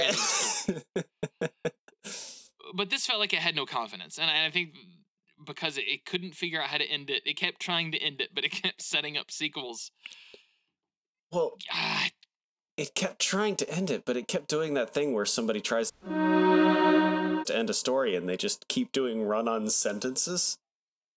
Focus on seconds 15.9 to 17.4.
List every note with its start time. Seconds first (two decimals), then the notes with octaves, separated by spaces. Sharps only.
16.05 F#3 D#4